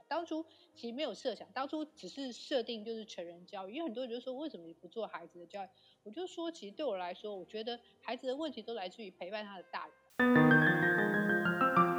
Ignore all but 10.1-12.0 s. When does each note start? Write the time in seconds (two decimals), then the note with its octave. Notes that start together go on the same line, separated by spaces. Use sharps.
10.19 B3 A6
10.36 D#3 A6
10.51 D#3 G6
10.62 G#6
10.67 F3 A6
10.82 F3 A#6
10.98 G#3 A6
11.14 G#3 G#6
11.29 F3 G6
11.45 F3 F6
11.61 C4 E6
11.77 F3 D6